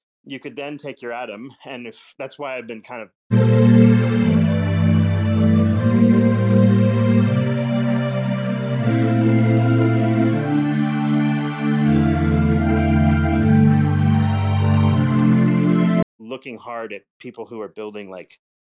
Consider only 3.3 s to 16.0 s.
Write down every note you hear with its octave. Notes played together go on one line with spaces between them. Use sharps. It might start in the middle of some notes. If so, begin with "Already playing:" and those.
Already playing: A#2 G3 A#3 A4 C5
C5
G2 E3 A3 D5
A2 G3 A#3 C5
C3 G3 A#3 D5
A#2 A3 C4 E4 F5
F5
D3 A3 D4 G5
E2 D3 A3 E4 F5
G5
G2 D3 A3
A#5
C6
C3 F3 A3 D4
E5